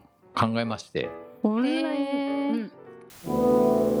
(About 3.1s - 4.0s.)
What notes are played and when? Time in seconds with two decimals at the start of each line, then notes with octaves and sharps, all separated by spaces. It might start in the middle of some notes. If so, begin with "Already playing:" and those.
3.26 D2 C3 E3 B3